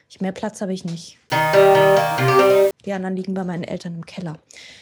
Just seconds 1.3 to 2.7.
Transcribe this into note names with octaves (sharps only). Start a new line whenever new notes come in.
D#3 D#4
G3
D#3
A#3
C3 F4
G4
G3 C4
D#4